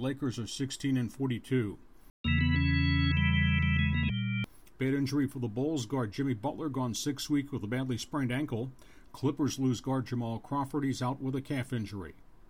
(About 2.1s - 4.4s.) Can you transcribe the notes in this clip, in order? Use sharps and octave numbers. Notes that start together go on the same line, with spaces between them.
E2 C#3 E3 A#3
B3
C#4
G3
G3
G#3
A#3
G#3
A#2 G3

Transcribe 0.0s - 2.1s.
Lakers are 16 and 42.